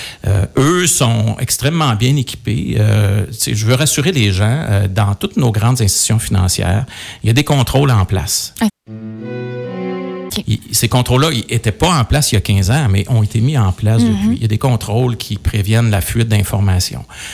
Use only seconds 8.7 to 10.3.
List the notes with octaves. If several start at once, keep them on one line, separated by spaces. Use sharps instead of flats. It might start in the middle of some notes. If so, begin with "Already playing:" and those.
A2
B2 B4
F#3 C4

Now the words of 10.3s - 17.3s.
Il- ces contrôles-là n'étaient pas en place il y a 15 ans, mais ont été mis en place depuis. Il y a des contrôles qui préviennent la fuite d'informations.